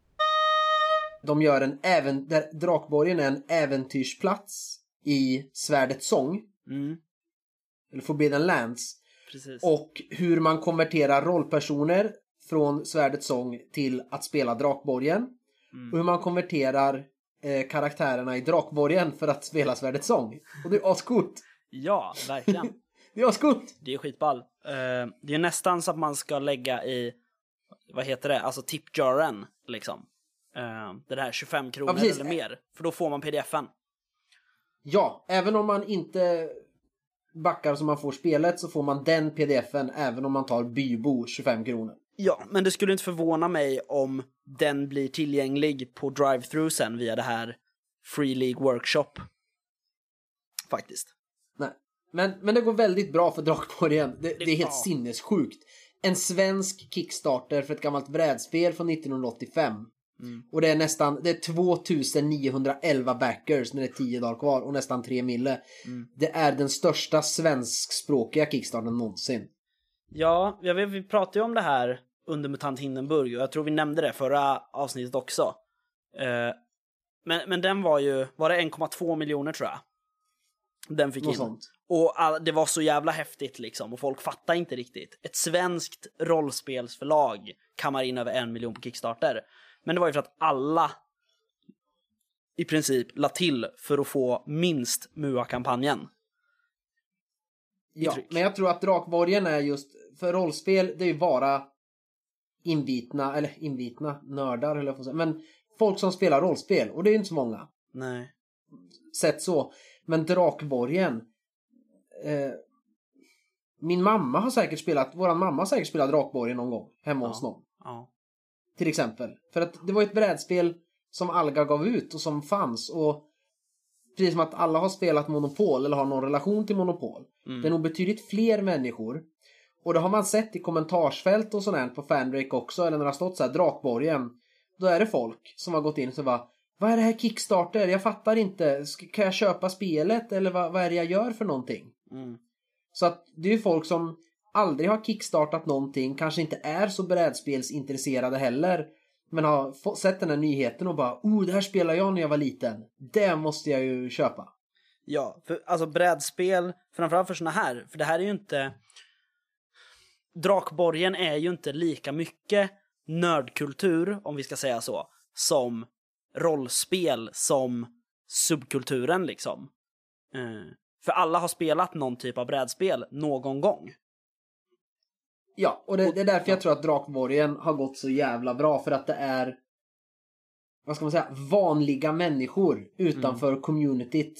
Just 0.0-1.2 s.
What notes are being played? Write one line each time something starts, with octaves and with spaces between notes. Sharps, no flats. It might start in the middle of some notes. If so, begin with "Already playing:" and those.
D#5